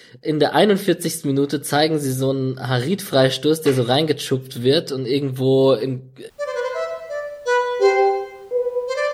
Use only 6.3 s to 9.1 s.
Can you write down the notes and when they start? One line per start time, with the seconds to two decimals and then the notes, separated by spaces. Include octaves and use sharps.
6.39 D5
6.46 C5
6.55 B4
6.63 C5
6.74 E5
7.09 D5
7.46 B4
7.80 G4 C5
8.52 B4
8.88 C5
8.96 D5